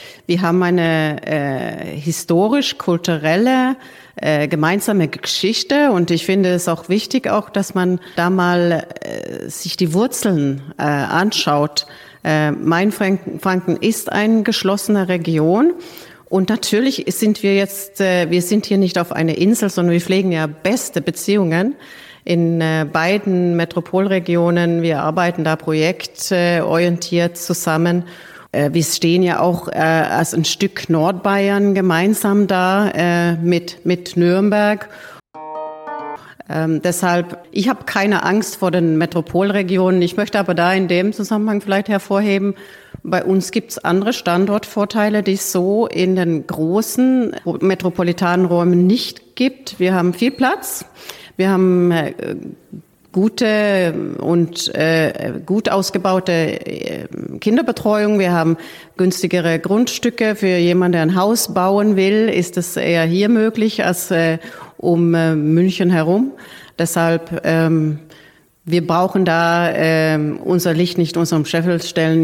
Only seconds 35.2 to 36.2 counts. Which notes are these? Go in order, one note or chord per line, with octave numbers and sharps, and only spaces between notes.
D#3
D#5
A#4
D4
D3